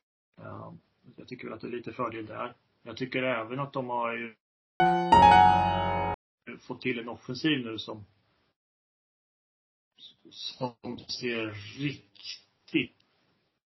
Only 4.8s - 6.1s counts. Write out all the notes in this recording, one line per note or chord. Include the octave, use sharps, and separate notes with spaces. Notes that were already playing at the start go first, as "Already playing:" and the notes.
Already playing: F3 F#5
F#1 A#5
G#5
F#5